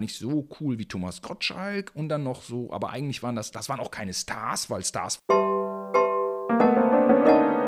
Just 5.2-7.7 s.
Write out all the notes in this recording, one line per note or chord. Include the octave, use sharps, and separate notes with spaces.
G3 G4 B4 E5 A5 C6
G4 B4 E5 A5 C6
A#3
A3 B3 A#4 D#5 F#5 A5
A#3 C4
C4 D4
B3 C#4
D4
C#4 D#4 A#4 D#5 F#5 A5